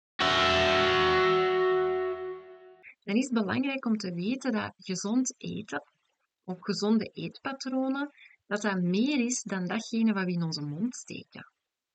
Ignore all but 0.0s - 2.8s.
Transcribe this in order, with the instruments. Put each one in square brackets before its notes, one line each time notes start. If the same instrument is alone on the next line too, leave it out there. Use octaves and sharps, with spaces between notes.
[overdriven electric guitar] F#4 E5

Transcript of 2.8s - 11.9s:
dan is het belangrijk om te weten dat gezond eten of gezonde eetpatronen, dat dat meer is dan datgene wat we in onze mond steken.